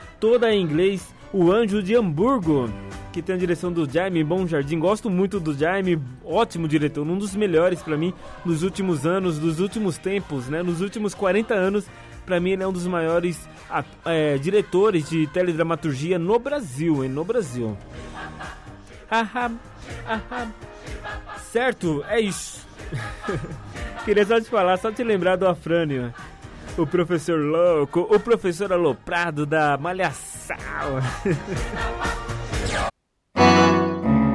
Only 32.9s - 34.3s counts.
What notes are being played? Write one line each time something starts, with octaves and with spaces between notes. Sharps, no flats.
F#2 E3 B3 F#4
D2 C#3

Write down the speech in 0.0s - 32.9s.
toda em inglês. O Anjo de Hamburgo que tem a direção do Jaime Bom Jardim. Gosto muito do Jaime, ótimo diretor, um dos melhores para mim nos últimos anos, dos últimos tempos, né? Nos últimos 40 anos, para mim ele é um dos maiores é, diretores de teledramaturgia no Brasil, hein? No Brasil. Certo, é isso. Queria só te falar, só te lembrar do Afrânio. O professor louco, o professor aloprado da Malhação.